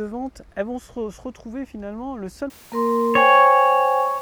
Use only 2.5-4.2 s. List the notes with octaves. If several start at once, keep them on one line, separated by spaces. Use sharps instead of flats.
A#3 A#4 C6
C5 C#5 G5 G#5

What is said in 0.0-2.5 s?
vente, elles vont se, retrouver finalement, le seul